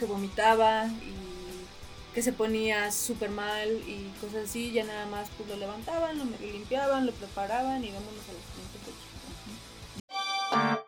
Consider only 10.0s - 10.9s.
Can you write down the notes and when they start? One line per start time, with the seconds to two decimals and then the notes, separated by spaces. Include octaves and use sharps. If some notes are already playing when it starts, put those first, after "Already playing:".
10.12 G5 D6
10.52 D3 A3 A#3 G4 D5